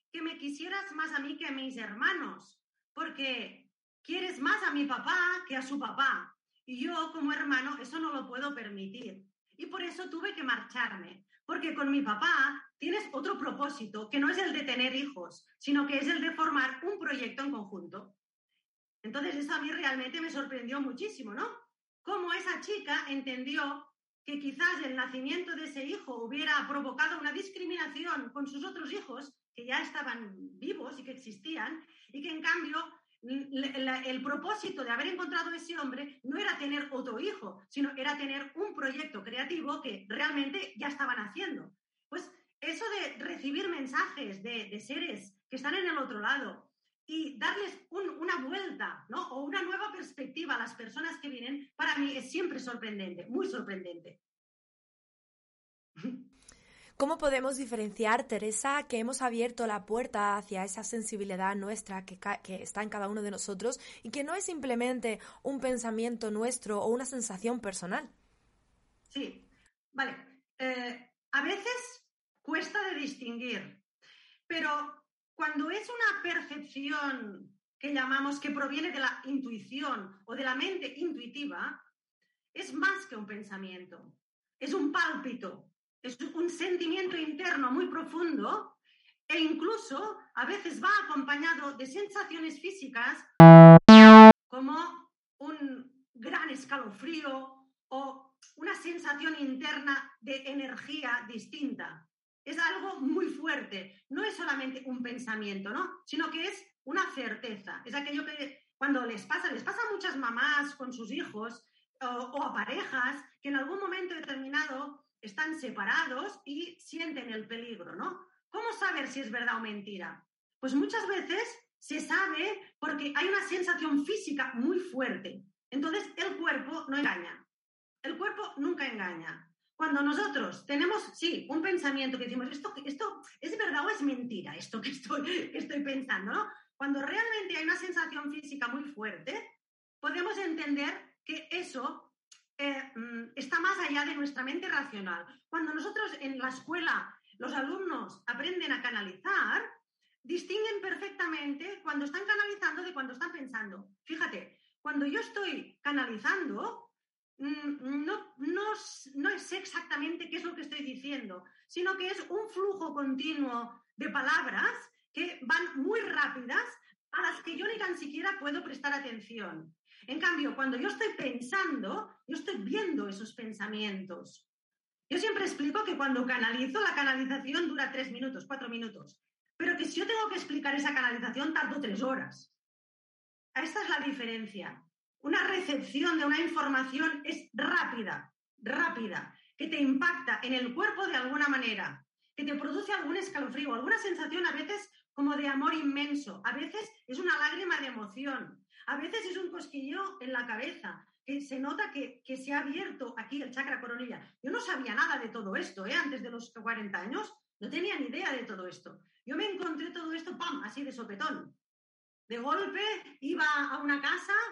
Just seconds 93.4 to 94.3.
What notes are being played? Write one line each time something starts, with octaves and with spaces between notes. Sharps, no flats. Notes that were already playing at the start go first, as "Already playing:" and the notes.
Already playing: E3
A3